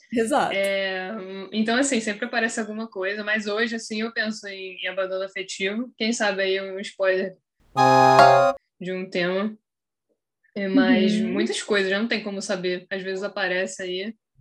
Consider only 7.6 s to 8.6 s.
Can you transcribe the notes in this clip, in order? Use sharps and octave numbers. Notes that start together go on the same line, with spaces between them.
C3 C4 G#5 D#6
C#5 F5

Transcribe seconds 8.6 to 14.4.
de um tema. É, mas uhum. muitas coisas, já não tem como saber. Às vezes aparece aí.